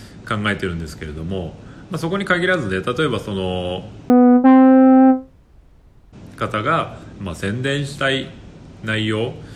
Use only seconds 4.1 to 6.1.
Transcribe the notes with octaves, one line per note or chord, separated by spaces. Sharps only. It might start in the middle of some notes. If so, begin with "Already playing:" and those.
Already playing: B3
C4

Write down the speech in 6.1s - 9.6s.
方が、まあ、宣伝したい内容、